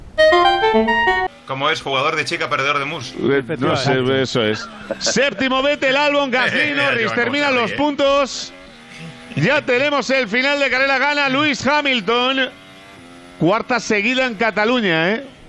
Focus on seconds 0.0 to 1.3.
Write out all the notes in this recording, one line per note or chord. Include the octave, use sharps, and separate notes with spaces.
D#5
F4
G5
A4
A3
A#5
F#4